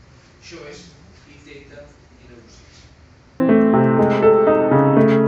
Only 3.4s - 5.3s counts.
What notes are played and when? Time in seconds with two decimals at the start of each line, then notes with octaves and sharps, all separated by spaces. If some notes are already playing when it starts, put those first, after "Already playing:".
Already playing: E3 C4
3.49 A3
3.73 C3
3.99 G#3
4.22 A4
4.47 D#4
4.71 C#3
4.97 A3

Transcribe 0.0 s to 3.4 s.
Això és Data i negociació.